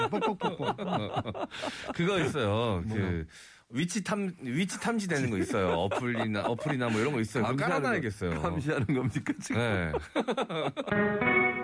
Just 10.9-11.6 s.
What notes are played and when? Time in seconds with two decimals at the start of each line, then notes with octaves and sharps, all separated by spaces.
10.92 G#3
11.21 B3 F#4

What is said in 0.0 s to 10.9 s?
뽁뽁뽁뽁. 그거 있어요. 그 위치 탐 위치 탐지 되는 거 있어요. 어플이나 어플이나 뭐 이런 거 있어요. 감시하는 깔아놔야겠어요. 거- 감시하는 겁니까 지금? 네.